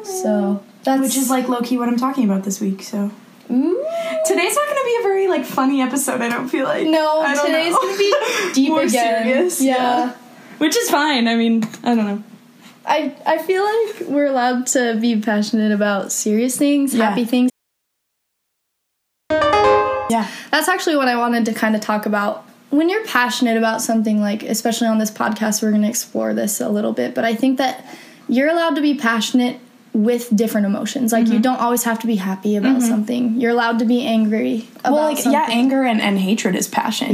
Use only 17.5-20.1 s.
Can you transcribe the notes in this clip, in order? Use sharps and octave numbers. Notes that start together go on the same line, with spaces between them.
D#4
D5
G#4
C5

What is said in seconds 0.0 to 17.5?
So that's which is like low key what I'm talking about this week. So ooh. today's not going to be a very like funny episode. I don't feel like. No, today's know. gonna be deep More again. serious. Yeah. Which is fine. I mean, I don't know. I, I feel like we're allowed to be passionate about serious things, Yeah, happy things.